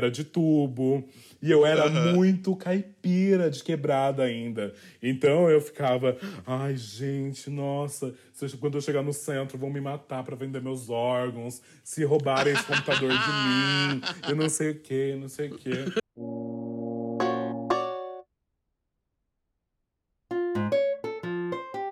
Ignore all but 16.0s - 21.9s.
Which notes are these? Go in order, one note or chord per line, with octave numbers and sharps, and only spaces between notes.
A#2 C#4
F3 F#4 C#5
F#4 C#5 D5
F4
G#2
C#5
A4
F3
C5
G4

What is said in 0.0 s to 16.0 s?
era de tubo. E eu era muito caipira de quebrada ainda. Então eu ficava, ai gente, nossa, quando eu chegar no centro vão me matar pra vender meus órgãos, se roubarem esse computador de mim, eu não sei o que, não sei o que.